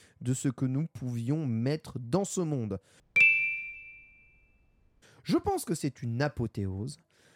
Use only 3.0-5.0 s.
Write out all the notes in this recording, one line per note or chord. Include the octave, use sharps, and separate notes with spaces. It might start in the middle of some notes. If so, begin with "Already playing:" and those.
D7 E7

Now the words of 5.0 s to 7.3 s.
Je pense que c'est une apothéose